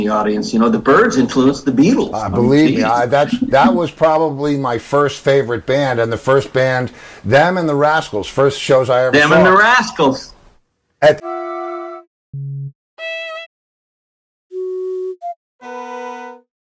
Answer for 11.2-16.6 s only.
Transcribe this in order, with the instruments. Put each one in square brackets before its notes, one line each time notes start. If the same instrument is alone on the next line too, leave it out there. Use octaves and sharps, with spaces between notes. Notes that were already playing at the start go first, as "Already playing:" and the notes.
[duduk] F4 [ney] E5 [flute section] F#5 D6 E6
[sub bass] C#3
[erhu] E5
[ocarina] F#4
F5
[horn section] B3 A#4 B4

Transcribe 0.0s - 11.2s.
the audience. You know, the Byrds influenced the Beatles. Uh, believe me. I, that's that was probably my first favorite band, and the first band, them and the Rascals, first shows I ever saw. Them saw and the Rascals. at